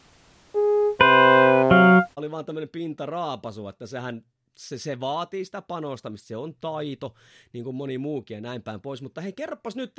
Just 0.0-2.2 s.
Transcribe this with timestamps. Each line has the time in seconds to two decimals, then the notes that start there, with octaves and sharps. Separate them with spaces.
0.55 G#4
1.01 C3 B4 C5
1.71 F#3 F5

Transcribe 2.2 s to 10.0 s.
oli vaan tämmöinen pintaraapasu, että sehän se, se vaatii sitä panostamista, se on taito, niin kuin moni muukin ja näin päin pois. Mutta hei, kerropas nyt,